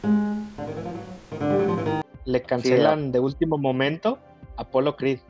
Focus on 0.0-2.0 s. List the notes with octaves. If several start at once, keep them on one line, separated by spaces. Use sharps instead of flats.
G#3
D3
D#3
E3
F3
F#3
D#3
D3
G3
F#3
F3
E3
D#3